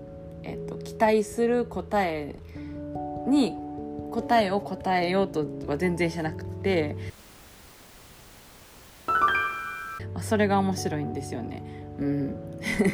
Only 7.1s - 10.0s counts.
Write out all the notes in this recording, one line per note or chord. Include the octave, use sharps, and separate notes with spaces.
E6
F#6
D6
G6
D7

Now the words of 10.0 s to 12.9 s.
ま、それが面白いんですよね。うん、